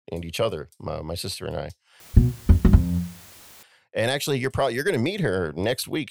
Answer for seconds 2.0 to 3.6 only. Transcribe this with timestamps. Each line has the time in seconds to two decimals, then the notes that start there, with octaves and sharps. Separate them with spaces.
2.17 B2
2.49 F2
2.65 G2
2.73 F2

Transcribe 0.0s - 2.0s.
and each other, my, my sister and I.